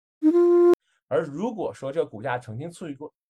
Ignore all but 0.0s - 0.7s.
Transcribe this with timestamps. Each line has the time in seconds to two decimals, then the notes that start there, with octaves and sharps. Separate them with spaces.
0.23 D#4
0.32 F4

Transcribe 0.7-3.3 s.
而如果说这个股价曾经触及过